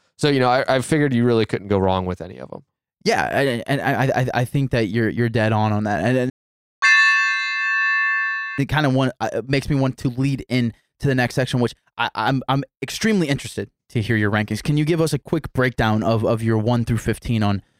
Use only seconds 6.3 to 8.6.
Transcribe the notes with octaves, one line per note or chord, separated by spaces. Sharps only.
C#6 G6 A6 C7 E7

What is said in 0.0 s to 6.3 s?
So you know, I, I figured you really couldn't go wrong with any of them. Yeah, and, I, I I think that you're you're dead on on that, and, and